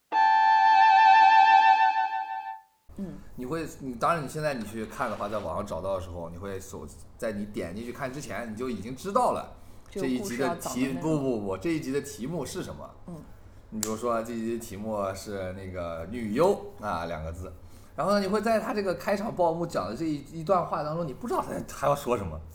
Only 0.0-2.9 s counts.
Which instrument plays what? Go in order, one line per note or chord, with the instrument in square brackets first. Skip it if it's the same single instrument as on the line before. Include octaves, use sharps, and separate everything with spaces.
[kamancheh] G5 A5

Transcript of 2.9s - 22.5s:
嗯，你会，你当然你现在你去看的话，在网上找到的时候，你会手在你点进去看之前，你就已经知道了这一集的题不不不，这一集的题目是什么？嗯，你比如说这一集题目是那个女优啊两个字，然后呢，你会在他这个开场报幕讲的这一一段话当中，你不知道他他要说什么，